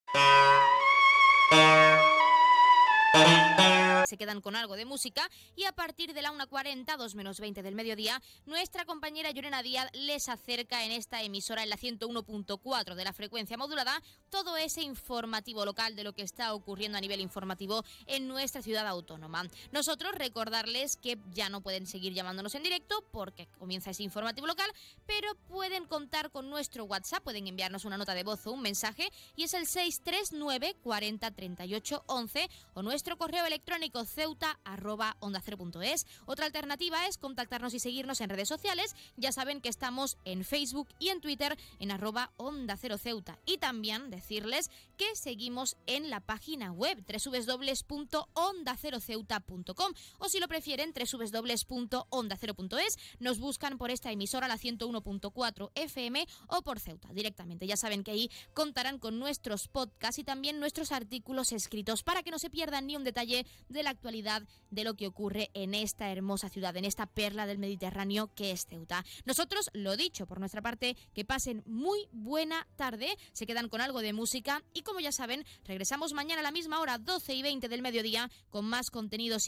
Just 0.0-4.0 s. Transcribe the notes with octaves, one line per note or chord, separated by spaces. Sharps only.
C#3 B5
C#6
D#3 C#6
B5
A5
D#3
E3
F#3 G#5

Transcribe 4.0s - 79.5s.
se quedan con algo de música y a partir de la 1.40, 2 menos 20 del mediodía, nuestra compañera Llorena Díaz les acerca en esta emisora en la 101.4 de la frecuencia modulada todo ese informativo local de lo que está ocurriendo a nivel informativo en nuestra ciudad autónoma. Nosotros recordarles que ya no pueden seguir llamándonos en directo porque comienza ese informativo local, pero pueden contar con nuestro WhatsApp, pueden enviarnos una nota de voz o un mensaje y es el 639 40 38 11 o nuestro correo electrónico ceuta arroba onda es. Otra alternativa es contactarnos y seguirnos en redes sociales. Ya saben que estamos en Facebook y en Twitter en arroba onda cero ceuta. Y también decirles que seguimos en la página web www.ondaceroceuta.com o si lo prefieren www.ondacero.es. Nos buscan por esta emisora la 101.4 FM o por Ceuta directamente. Ya saben que ahí contarán con nuestros podcasts y también nuestros artículos escritos para que no se pierdan ni un detalle de la actualidad de lo que ocurre en esta hermosa ciudad, en esta perla del Mediterráneo que es Ceuta. Nosotros, lo dicho por nuestra parte, que pasen muy buena tarde, se quedan con algo de música y como ya saben, regresamos mañana a la misma hora, 12 y 20 del mediodía, con más contenidos